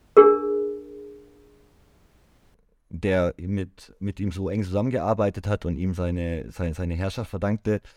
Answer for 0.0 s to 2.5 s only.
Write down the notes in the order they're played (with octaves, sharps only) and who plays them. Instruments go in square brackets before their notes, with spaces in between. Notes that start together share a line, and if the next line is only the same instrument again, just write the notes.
[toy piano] D4 G#4 A#4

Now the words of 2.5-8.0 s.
der mit, mit ihm so eng zusammengearbeitet hat und ihm seine, seine, seine Herrschaft verdankte,